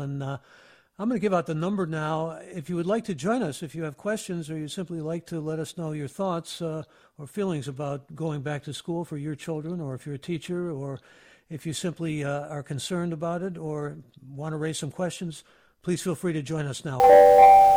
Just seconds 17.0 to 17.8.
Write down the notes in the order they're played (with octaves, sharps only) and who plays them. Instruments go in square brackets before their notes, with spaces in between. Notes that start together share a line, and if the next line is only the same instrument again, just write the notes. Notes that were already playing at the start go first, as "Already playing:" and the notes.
Already playing: [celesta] B4 G5
D5
G5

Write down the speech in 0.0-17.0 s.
And uh, I'm going to give out the number now. If you would like to join us, if you have questions or you simply like to let us know your thoughts uh, or feelings about going back to school for your children, or if you're a teacher, or if you simply uh, are concerned about it or want to raise some questions, please feel free to join us now.